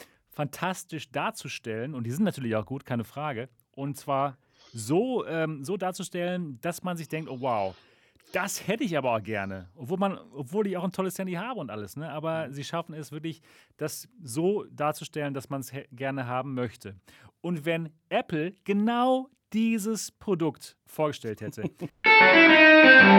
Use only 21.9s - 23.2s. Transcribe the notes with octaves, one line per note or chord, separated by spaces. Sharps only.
A4
F#3
E4
D#4
C4
G2